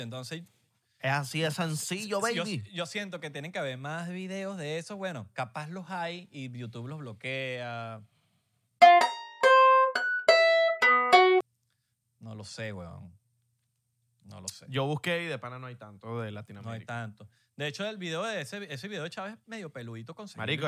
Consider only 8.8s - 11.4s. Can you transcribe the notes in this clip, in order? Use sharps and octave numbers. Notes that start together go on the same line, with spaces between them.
F4
A#5
C5
F#6
E5
B3
F#4